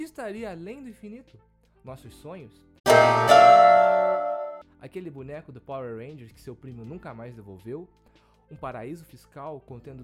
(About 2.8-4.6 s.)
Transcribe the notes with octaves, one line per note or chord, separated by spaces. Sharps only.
A#2 A3 D#4 G4
F#3 D4 E5 F5